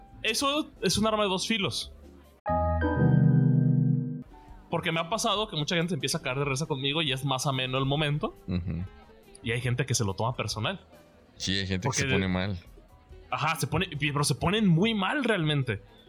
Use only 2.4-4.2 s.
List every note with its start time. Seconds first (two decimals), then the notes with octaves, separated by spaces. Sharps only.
2.46 E2 D#5 G#5
2.81 D4 D#4 B4 G6
2.96 C3 D#3 E3 G3 B3